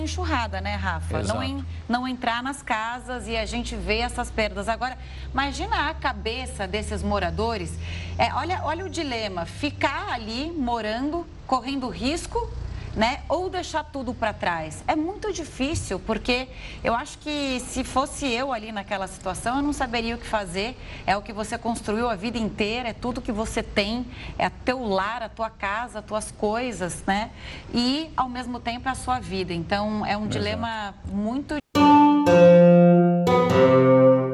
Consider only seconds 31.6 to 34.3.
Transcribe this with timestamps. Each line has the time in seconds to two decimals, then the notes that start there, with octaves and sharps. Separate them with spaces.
31.75 D4
32.26 F3
33.27 B3
33.50 C3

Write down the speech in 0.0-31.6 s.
enxurrada, né, Rafa? Não, não entrar nas casas e a gente vê essas perdas. Agora, imagina a cabeça desses moradores. É, olha, olha o dilema: ficar ali morando, correndo risco né? Ou deixar tudo para trás. É muito difícil, porque eu acho que se fosse eu ali naquela situação, eu não saberia o que fazer. É o que você construiu a vida inteira, é tudo que você tem, é teu lar, a tua casa, as tuas coisas, né? E ao mesmo tempo a sua vida. Então é um Exato. dilema muito